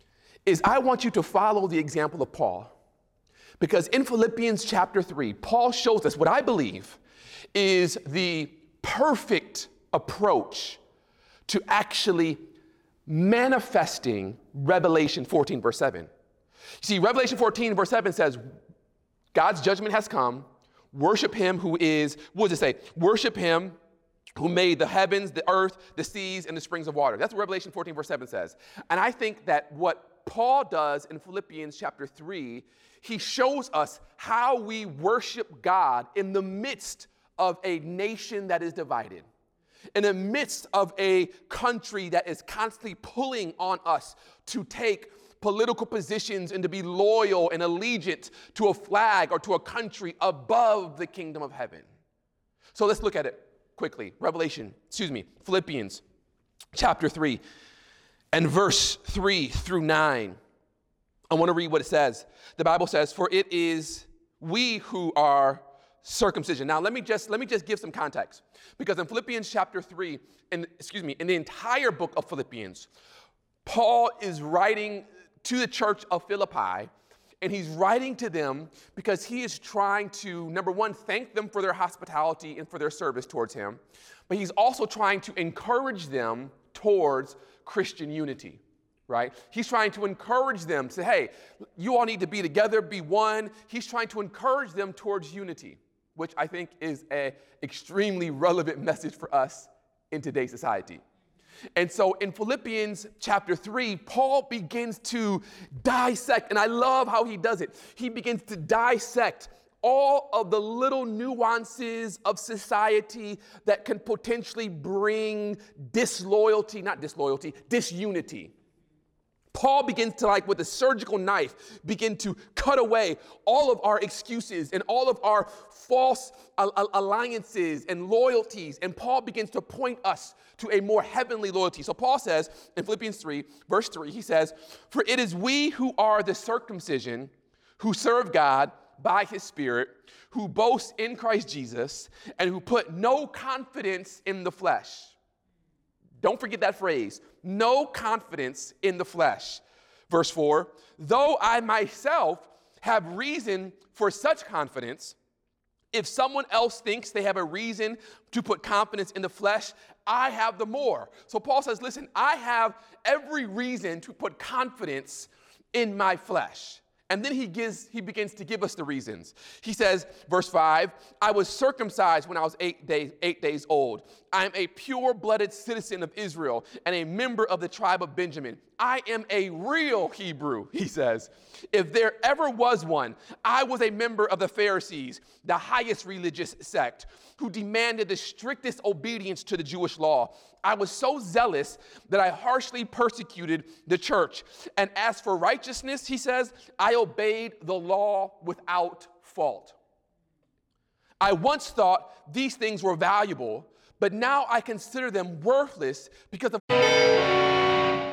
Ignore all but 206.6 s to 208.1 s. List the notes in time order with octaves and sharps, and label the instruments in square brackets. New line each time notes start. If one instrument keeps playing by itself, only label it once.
[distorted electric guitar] C#3 G3 [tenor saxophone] B3 [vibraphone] B4 D#5
[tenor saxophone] A4
[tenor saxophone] F#4 [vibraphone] D5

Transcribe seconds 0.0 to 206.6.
is I want you to follow the example of Paul. Because in Philippians chapter 3, Paul shows us what I believe is the perfect approach to actually manifesting Revelation 14, verse 7. You see, Revelation 14, verse 7 says, God's judgment has come. Worship him who is, what does it say? Worship him who made the heavens, the earth, the seas, and the springs of water. That's what Revelation 14, verse 7 says. And I think that what Paul does in Philippians chapter 3, he shows us how we worship God in the midst of a nation that is divided, in the midst of a country that is constantly pulling on us to take political positions and to be loyal and allegiant to a flag or to a country above the kingdom of heaven. So let's look at it quickly. Revelation, excuse me, Philippians chapter 3 and verse 3 through 9. I want to read what it says. The Bible says, For it is we who are circumcision. Now let me just let me just give some context. Because in Philippians chapter 3, and excuse me, in the entire book of Philippians, Paul is writing to the church of Philippi, and he's writing to them because he is trying to, number one, thank them for their hospitality and for their service towards him, but he's also trying to encourage them towards Christian unity right? He's trying to encourage them, to say, hey, you all need to be together, be one. He's trying to encourage them towards unity, which I think is an extremely relevant message for us in today's society. And so in Philippians chapter 3, Paul begins to dissect, and I love how he does it. He begins to dissect all of the little nuances of society that can potentially bring disloyalty, not disloyalty, disunity. Paul begins to, like with a surgical knife, begin to cut away all of our excuses and all of our false alliances and loyalties. And Paul begins to point us to a more heavenly loyalty. So Paul says in Philippians 3, verse 3, he says, For it is we who are the circumcision who serve God by his Spirit, who boast in Christ Jesus, and who put no confidence in the flesh. Don't forget that phrase no confidence in the flesh. Verse 4 Though I myself have reason for such confidence, if someone else thinks they have a reason to put confidence in the flesh, I have the more. So Paul says, Listen, I have every reason to put confidence in my flesh. And then he gives he begins to give us the reasons. He says, verse 5, I was circumcised when I was eight days, eight days old. I am a pure-blooded citizen of Israel and a member of the tribe of Benjamin. I am a real Hebrew, he says. If there ever was one, I was a member of the Pharisees, the highest religious sect, who demanded the strictest obedience to the Jewish law. I was so zealous that I harshly persecuted the church. And as for righteousness, he says, I obeyed the law without fault. I once thought these things were valuable, but now I consider them worthless because of